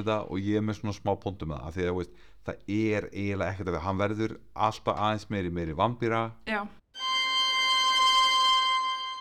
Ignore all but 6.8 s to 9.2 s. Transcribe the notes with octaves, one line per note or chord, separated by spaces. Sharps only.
C6 G6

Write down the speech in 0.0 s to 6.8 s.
um þetta og ég er með svona smá pontum með það af því að veist, það er eiginlega ekkert að við hann verður alltaf aðeins meiri meiri vampýra